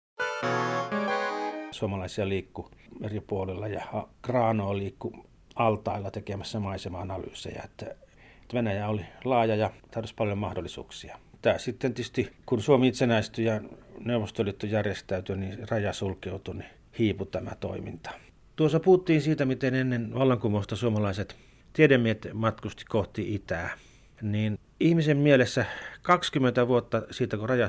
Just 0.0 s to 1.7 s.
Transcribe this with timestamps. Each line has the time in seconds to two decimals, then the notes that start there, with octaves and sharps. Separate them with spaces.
0.20 A4 B4 D5 F6 F#6
0.43 B2 E3 F#3 C#4 F4 A4 C#5
0.92 G3 G#3 C#5 D6
1.08 G#3 B3 B4 C#5 G5 C6
1.30 D#4 G#4
1.51 D#4